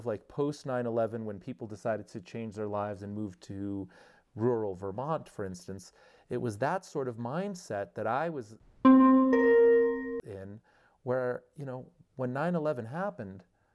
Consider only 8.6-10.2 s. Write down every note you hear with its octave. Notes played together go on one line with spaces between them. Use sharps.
C4
A#4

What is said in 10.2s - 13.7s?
in where, you know, when 9 11 happened,